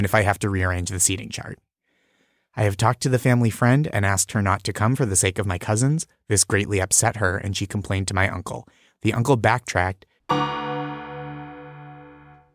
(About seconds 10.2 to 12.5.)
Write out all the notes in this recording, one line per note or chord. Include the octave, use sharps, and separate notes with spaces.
D2 D3 B4 A#5 C#6 D6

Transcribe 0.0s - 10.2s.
if I have to rearrange the seating chart. I have talked to the family friend and asked her not to come for the sake of my cousins. This greatly upset her, and she complained to my uncle. The uncle backtracked